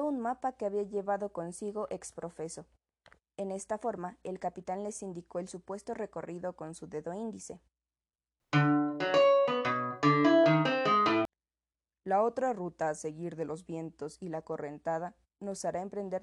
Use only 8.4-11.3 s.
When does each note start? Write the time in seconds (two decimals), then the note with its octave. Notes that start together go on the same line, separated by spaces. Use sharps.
8.53 D3
9.00 F#3
9.14 C#5
9.48 B3
9.65 B2
10.03 D3
10.25 E4
10.46 D#3
10.65 C4
10.85 G#3
11.06 A2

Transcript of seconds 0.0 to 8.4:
un mapa que había llevado consigo exprofeso, en esta forma, el capitán les indicó el supuesto recorrido con su dedo índice.